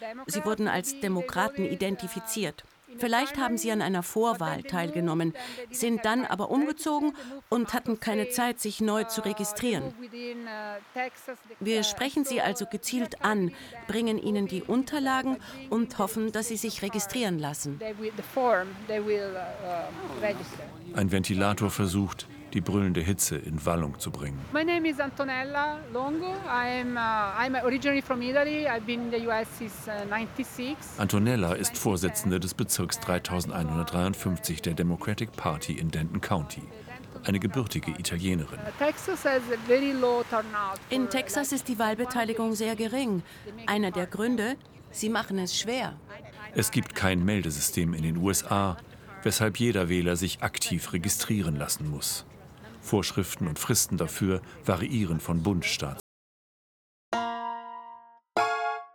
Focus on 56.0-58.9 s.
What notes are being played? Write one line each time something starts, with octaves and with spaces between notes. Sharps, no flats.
A#3 A#5 B5
A4 F5 G#5 C#6